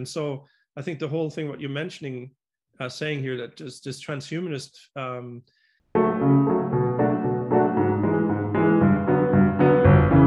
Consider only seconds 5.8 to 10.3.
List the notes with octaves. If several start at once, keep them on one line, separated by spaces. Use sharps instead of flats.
F#3 A3
C#3
F#3 A3
B2
F#3 A3 D4 F#4
B2
F#3 A3 D4 F#4
G#2
E3 G#3
G#2
E3 G#3
G2
D3 F#3 B3
G2
D3 F#3 B3
G1
C#3 E3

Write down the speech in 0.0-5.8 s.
And so i think the whole thing what you're mentioning uh, saying here that just this transhumanist um,